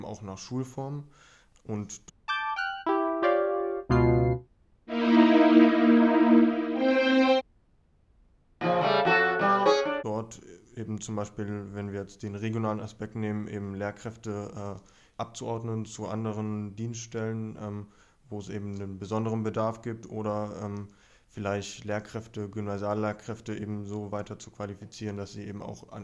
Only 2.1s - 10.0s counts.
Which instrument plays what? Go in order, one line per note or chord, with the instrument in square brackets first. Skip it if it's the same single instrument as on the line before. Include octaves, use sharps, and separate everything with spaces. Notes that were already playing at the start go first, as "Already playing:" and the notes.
[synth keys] A5 D6 G6
G5 F6 F#6
E4 G4
F4 G4 C#5 D5 F5
C#2 B2 F4 C7
[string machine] A#3 D#4 E4
C4 C5 G5
[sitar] A#2 C#3 F3
C#3 G3 A3
F2 F#4 A4
B2 G3
C#4 G#4 C#5
D4